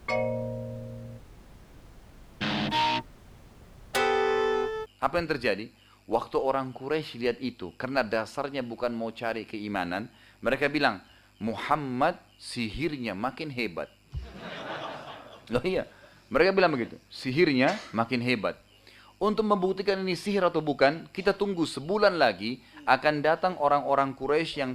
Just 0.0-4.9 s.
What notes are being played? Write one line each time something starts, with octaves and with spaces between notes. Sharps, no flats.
A#2 A#3 C5 D5 D#5 F#5
D2 G#2
B2 D#4 A#5
B3 G4 A4 C5